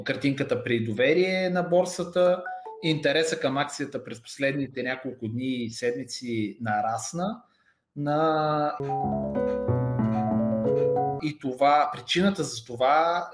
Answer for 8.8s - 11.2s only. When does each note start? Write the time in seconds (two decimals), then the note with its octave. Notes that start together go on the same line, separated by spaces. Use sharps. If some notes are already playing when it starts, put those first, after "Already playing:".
Already playing: C#3
8.89 G5
9.01 C#2 F#5
9.12 E5
9.23 D5
9.35 B3 C#5
9.68 B2
9.99 A2
10.15 F#5
10.27 A2 E5
10.39 D5
10.52 C#5
10.64 C#3 B4
10.73 A4
10.80 B4
10.96 C#3 F#5